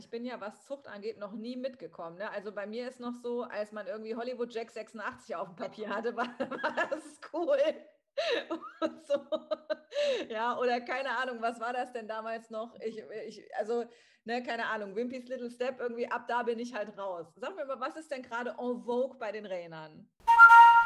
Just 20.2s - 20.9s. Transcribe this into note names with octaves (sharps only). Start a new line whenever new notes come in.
A#5
F6
A#5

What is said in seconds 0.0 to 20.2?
Ich bin ja, was Zucht angeht, noch nie mitgekommen. Ne? Also bei mir ist noch so, als man irgendwie Hollywood Jack 86 auf dem Papier hatte, war, war das cool. Und so. Ja, oder keine Ahnung, was war das denn damals noch? Ich, ich, also, ne, keine Ahnung, Wimpy's Little Step, irgendwie ab da bin ich halt raus. Sag mir mal, was ist denn gerade en vogue bei den Rainern?